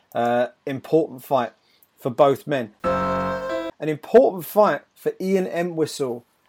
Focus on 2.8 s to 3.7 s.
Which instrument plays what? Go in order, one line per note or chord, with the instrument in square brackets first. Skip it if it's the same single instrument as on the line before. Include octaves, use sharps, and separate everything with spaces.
[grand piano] F#1 F#2 E6 [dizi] C5
[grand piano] E4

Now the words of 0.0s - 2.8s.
Uh, important fight for both men.